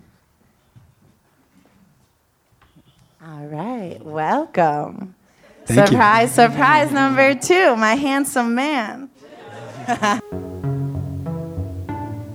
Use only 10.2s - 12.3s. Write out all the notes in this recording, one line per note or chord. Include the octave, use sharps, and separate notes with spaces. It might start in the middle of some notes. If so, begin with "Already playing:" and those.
Already playing: G#4
F#2
C#3
F#2
E3
F#2
A2 D4